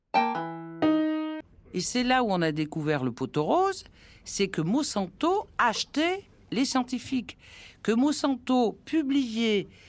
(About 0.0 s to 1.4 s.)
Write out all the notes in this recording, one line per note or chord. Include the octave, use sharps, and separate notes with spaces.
A#3 G5 A5
E3
D#4